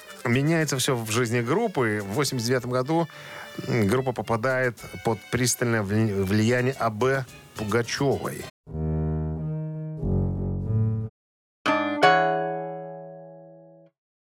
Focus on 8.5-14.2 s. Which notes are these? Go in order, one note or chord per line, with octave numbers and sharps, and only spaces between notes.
D#2
D#3
F#1
A2
G#2 D4
E3 G#4 C#5 F#5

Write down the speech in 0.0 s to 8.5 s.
меняется все в жизни группы. В 89 году группа попадает под пристальное вли- влияние А.Б. Пугачевой.